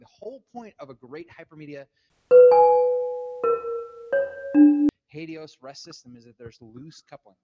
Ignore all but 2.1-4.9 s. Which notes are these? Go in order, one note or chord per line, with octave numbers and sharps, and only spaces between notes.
B4
G#5
A#4
C#5
D4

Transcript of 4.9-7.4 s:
HATEOAS REST system is that there's loose coupling.